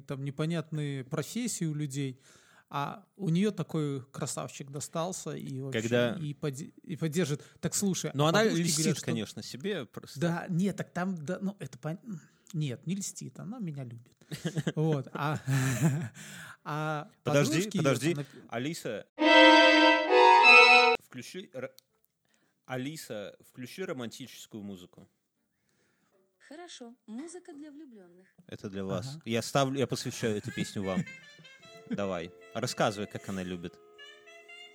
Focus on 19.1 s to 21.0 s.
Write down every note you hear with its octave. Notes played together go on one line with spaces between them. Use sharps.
D#4 E4 C5 E5 A#5 G6
F#4 G#4 B4 A5 A#5
B3 A#4 F#5 D#6 E6